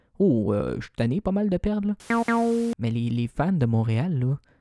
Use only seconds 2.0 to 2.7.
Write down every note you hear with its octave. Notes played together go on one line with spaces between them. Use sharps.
A#3
A#3